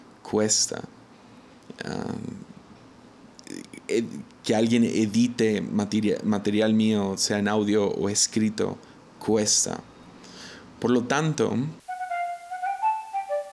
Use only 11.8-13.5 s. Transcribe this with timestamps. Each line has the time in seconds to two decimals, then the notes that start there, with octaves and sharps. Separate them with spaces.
11.88 F#5
11.99 F#5
12.09 F5
12.50 F#5
12.61 F#5
12.66 G5
12.82 A5
13.13 G5
13.29 D5